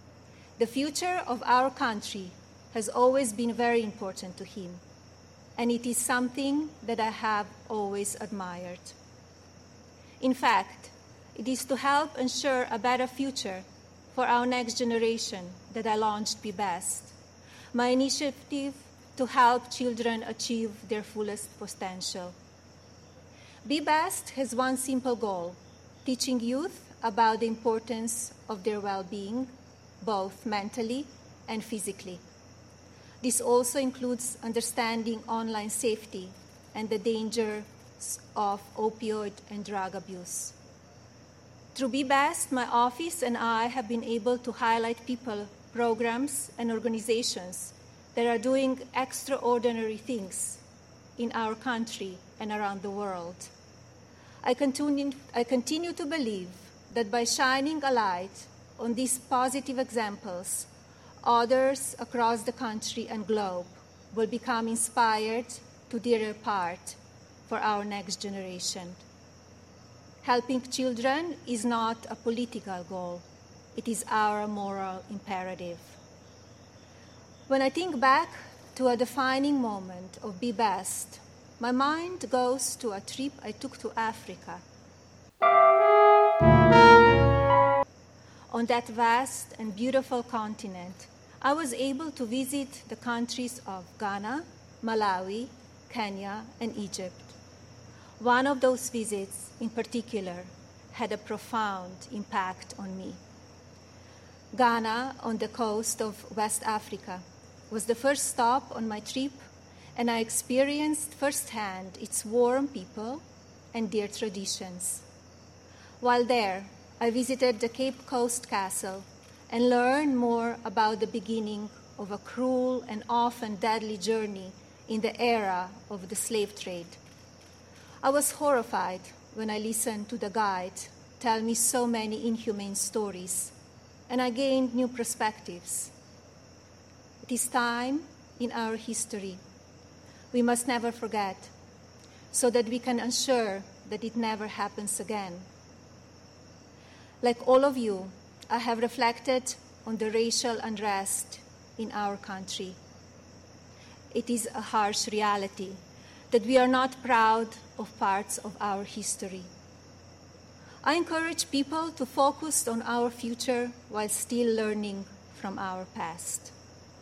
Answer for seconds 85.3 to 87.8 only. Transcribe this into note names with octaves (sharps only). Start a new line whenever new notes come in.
G4 E5 F5 D6
G#4
D2 A#2 E4
A#4
C#4
B5